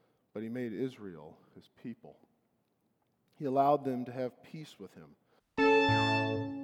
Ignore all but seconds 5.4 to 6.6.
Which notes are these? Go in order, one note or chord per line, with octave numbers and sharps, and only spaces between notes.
C#4 A4 A5
A2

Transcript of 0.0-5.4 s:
But He made Israel His people. He allowed them to have peace with Him,